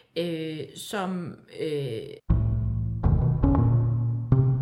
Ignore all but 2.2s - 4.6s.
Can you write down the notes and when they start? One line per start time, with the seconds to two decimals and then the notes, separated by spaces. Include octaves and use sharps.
2.30 C2 A2 E3
3.03 F1 D2 B2 D#3
3.18 B2 D#3
3.43 G1 E2 D3 C#4
3.58 A#2
4.32 C3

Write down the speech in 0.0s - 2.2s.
øh, som øh,